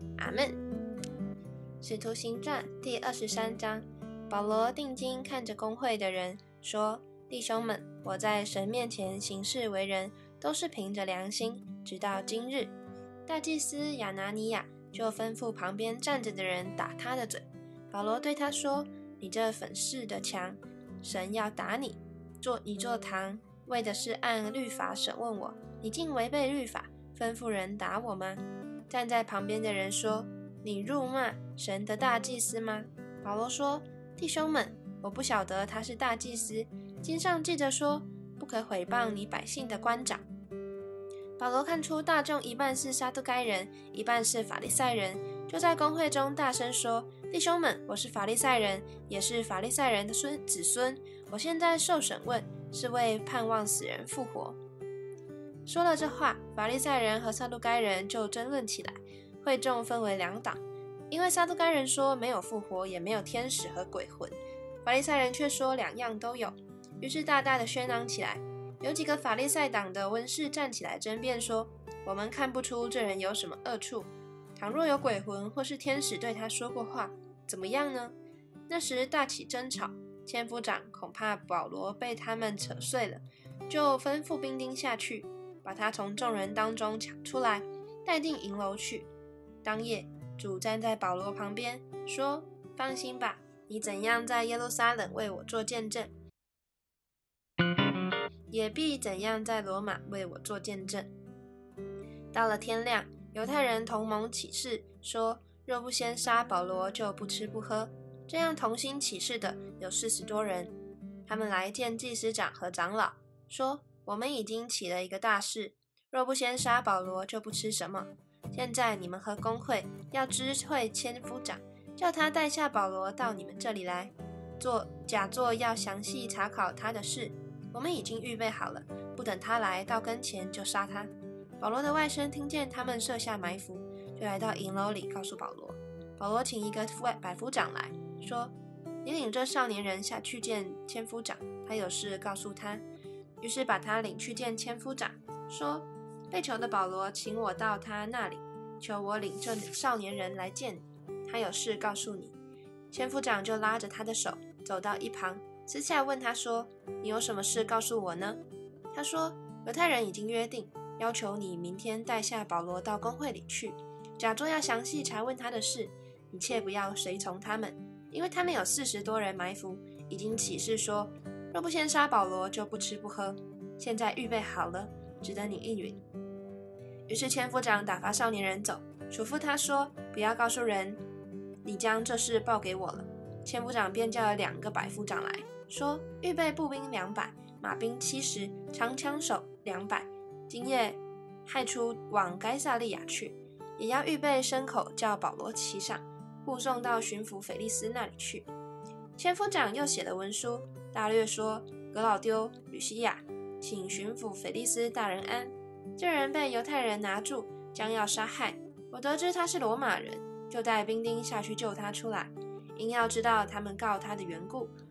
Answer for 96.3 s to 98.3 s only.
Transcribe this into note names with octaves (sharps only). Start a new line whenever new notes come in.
F3 F#6
C#3 G3 D#4 F4 B4
F#3
G#4 A#4 D5 F5 F#6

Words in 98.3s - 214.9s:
也必怎样在罗马为我做见证。”到了天亮，犹太人同盟起誓说：“若不先杀保罗，就不吃不喝。”这样同心起誓的有四十多人。他们来见祭司长和长老，说：“我们已经起了一个大事。”若不先杀保罗，就不吃什么。现在你们和工会要知会千夫长，叫他带下保罗到你们这里来，做假作要详细查考他的事。我们已经预备好了，不等他来到跟前就杀他。保罗的外甥听见他们设下埋伏，就来到营楼里告诉保罗。保罗请一个外百夫长来说：“你领这少年人下去见千夫长，他有事告诉他。”于是把他领去见千夫长，说。被囚的保罗请我到他那里，求我领这少年人来见你，他有事告诉你。千夫长就拉着他的手走到一旁，私下问他说：“你有什么事告诉我呢？”他说：“犹太人已经约定，要求你明天带下保罗到公会里去，假装要详细查问他的事。你切不要随从他们，因为他们有四十多人埋伏，已经起誓说，若不先杀保罗，就不吃不喝。现在预备好了。”只等你应允。于是千夫长打发少年人走，嘱咐他说：“不要告诉人，你将这事报给我了。”千夫长便叫了两个百夫长来说：“预备步兵两百，马兵七十，长枪手两百，今夜派出往该萨利亚去，也要预备牲口，叫保罗骑上，护送到巡抚菲利斯那里去。”千夫长又写了文书，大略说：“格老丢、吕西亚。”请巡抚腓利斯大人安。这人被犹太人拿住，将要杀害。我得知他是罗马人，就带兵丁下去救他出来。因要知道他们告他的缘故，